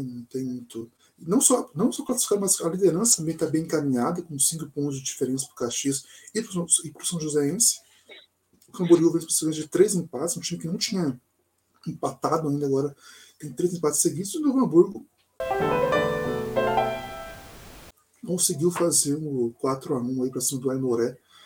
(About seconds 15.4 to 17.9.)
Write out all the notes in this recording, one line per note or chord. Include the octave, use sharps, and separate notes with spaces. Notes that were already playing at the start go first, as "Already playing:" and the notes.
Already playing: C5 E5
G4
E2 D3 A3 A4
B4
C5
E2 D3 A3 B4 D5
B2 A3
B2 A3 C5 E5
F5 A5
E5 G5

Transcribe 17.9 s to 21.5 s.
conseguiu fazer um 4x1 para cima do Aimoré.